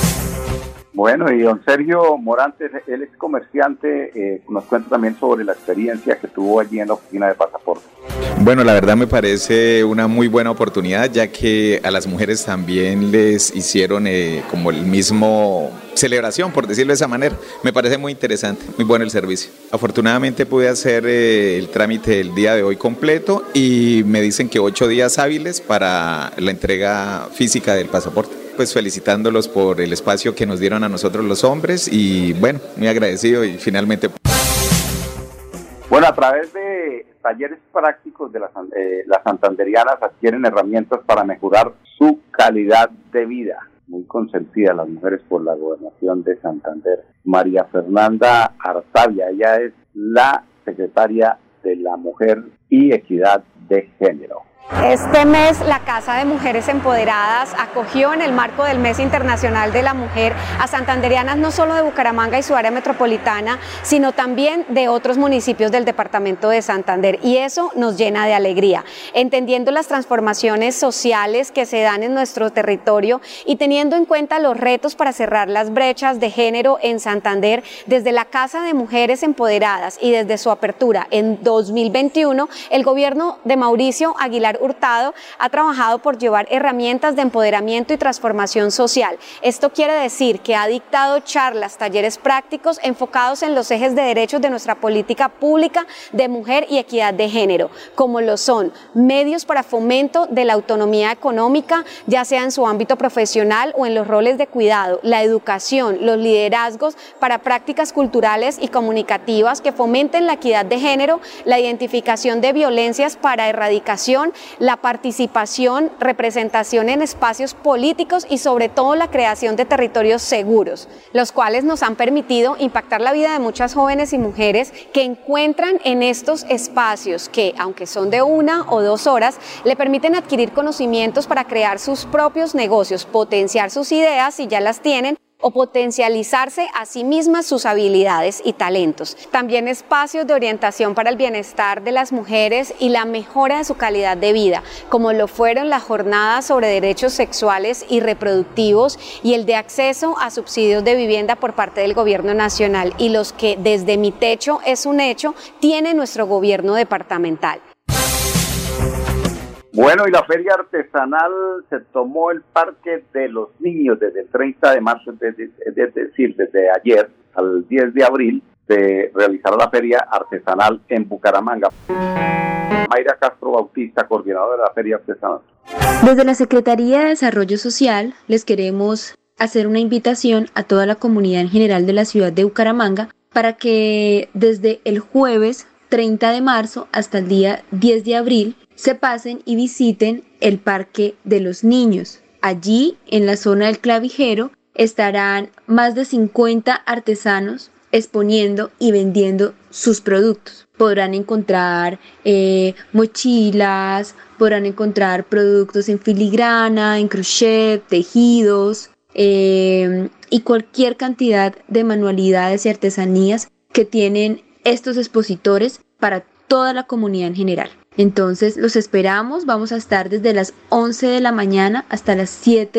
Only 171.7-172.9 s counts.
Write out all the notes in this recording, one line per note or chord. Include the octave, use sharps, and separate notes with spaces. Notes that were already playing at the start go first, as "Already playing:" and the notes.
F#3
E3
G#3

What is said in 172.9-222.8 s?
Mayra Castro Bautista, coordinadora de la feria artesanal. Desde la Secretaría de Desarrollo Social les queremos hacer una invitación a toda la comunidad en general de la ciudad de Bucaramanga para que desde el jueves 30 de marzo hasta el día 10 de abril se pasen y visiten el Parque de los Niños. Allí, en la zona del clavijero, estarán más de 50 artesanos exponiendo y vendiendo sus productos. Podrán encontrar eh, mochilas, podrán encontrar productos en filigrana, en crochet, tejidos eh, y cualquier cantidad de manualidades y artesanías que tienen estos expositores para toda la comunidad en general. Entonces los esperamos, vamos a estar desde las 11 de la mañana hasta las 7